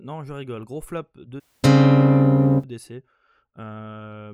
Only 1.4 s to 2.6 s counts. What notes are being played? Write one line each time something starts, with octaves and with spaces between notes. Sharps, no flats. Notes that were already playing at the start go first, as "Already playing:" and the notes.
D#2 C#3 G3 C4 D4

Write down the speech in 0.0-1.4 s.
non je rigole, gros flop de